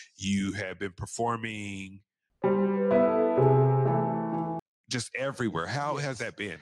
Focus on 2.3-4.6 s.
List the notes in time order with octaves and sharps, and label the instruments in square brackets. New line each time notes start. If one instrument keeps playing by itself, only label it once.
[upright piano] G3 [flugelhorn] C5
[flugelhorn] B4
[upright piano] B3 E4
[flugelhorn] A4
[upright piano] C3 [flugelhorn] G#4
[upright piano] E3 A3
E3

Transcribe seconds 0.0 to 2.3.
You have been performing